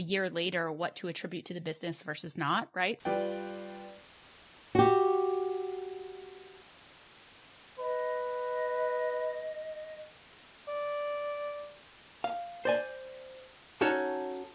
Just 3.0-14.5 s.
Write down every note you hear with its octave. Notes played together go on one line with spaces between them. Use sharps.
G3 F4 B4 D5 G5
F#4 G4
B4 D#5
D5
F5
C5 D5 G#5
C#4 D#4 F#4 A4 C#5 A5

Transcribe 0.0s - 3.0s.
year later what to attribute to the business versus not, right?